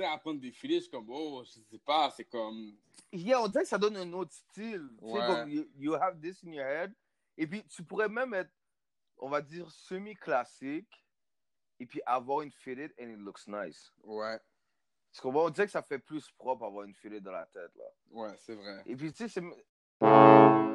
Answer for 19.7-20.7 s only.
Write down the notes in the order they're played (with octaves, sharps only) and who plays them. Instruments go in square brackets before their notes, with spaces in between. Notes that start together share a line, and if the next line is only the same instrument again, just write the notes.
[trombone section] A2 C#3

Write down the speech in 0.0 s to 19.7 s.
à apprendre des filets. Je suis comme, oh, je sais pas, c'est comme. Yeah, on dirait que ça donne un autre style. Tu sais, comme you, you have this in your head. Et puis, tu pourrais même être, on va dire, semi-classique et puis avoir une faded and it looks nice. Ouais, Tu comprends? On dirait que ça fait plus propre avoir une faded dans la tête, là. ouais, c'est vrai. Et puis, tu sais, c'est-